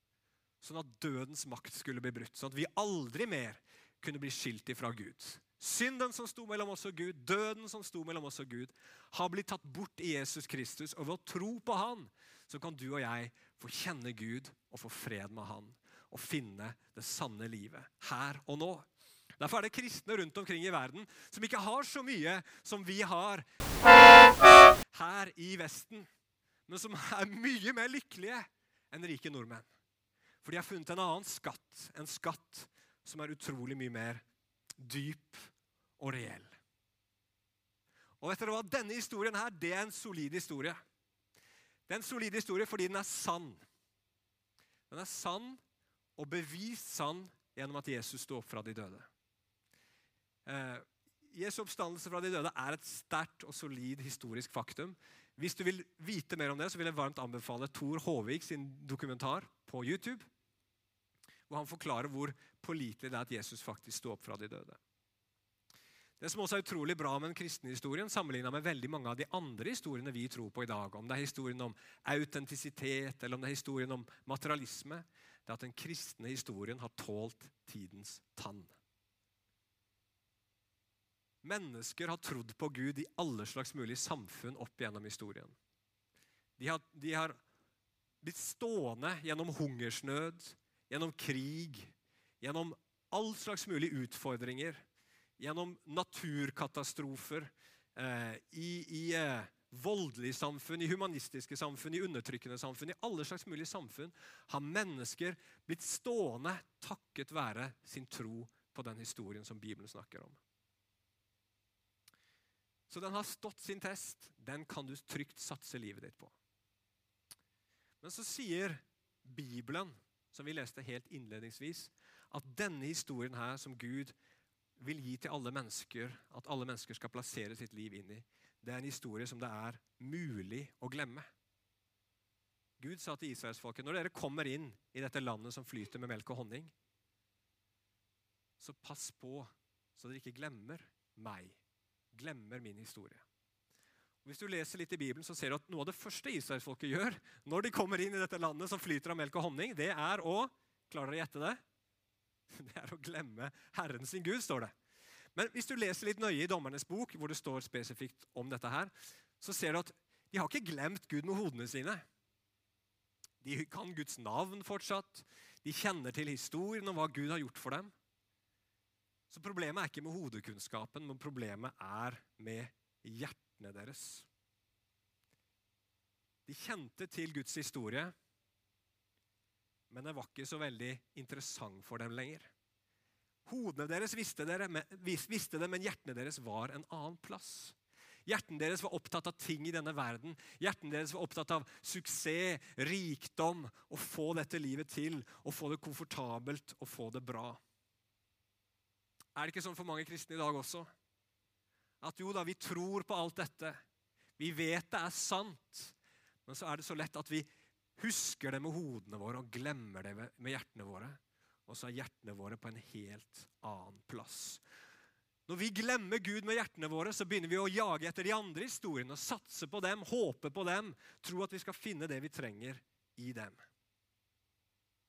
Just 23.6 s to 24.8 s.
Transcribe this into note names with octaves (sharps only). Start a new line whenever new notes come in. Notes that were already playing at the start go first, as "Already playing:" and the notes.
A#3 C4 C#4 B4 F5 A5
C#4 F#4 C#5 D#5 E5 D6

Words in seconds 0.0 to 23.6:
sånn at dødens makt skulle bli brutt. Sånn at vi aldri mer kunne bli skilt ifra Gud. Synden som sto mellom oss og Gud, døden som sto mellom oss og Gud, har blitt tatt bort i Jesus Kristus. Og ved å tro på Han så kan du og jeg få kjenne Gud og få fred med Han. Og finne det sanne livet her og nå. Derfor er det kristne rundt omkring i verden som ikke har så mye som vi har